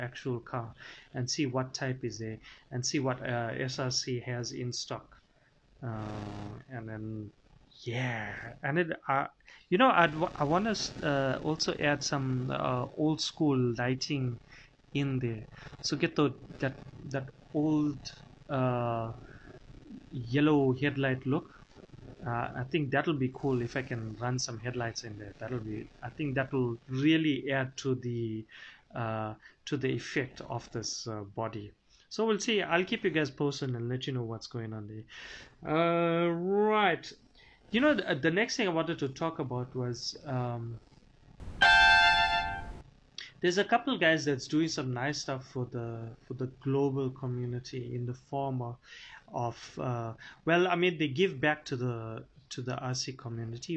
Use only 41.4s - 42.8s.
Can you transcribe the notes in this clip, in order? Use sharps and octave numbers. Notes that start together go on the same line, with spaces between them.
F5 G5 A5